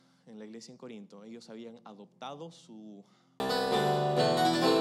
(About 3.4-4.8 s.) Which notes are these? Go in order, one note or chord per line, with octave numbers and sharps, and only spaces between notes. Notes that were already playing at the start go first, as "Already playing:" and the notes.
Already playing: C2 C3 G3
B3
D2 D3 G3
E2 B2 A3
F#4
E4
D4
C3 E3 A3 C4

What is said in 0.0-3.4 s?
en la iglesia en Corinto, ellos habían adoptado su